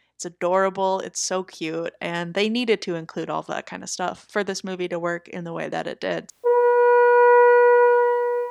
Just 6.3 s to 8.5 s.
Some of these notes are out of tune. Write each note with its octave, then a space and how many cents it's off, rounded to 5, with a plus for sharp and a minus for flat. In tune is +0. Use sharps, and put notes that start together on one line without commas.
B4 -35